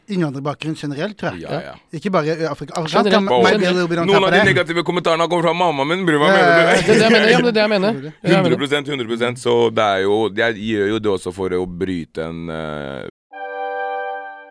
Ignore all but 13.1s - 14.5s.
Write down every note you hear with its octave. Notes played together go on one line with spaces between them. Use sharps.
D4 B4 G5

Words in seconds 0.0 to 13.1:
Innvandrerbakgrunn generelt, tror jeg. Ja, ja. Ikke bare Afrika. Afrika. Generelt. kan on Noen av de negative kommentarene kommer fra mammaen min, bror. Hva ja, ja. Det er det jeg mener. Ja, men det er det jeg mener. Det er det jeg mener. mener du? 100% Så det er jo Jeg gjør jo det også for å bryte en, uh,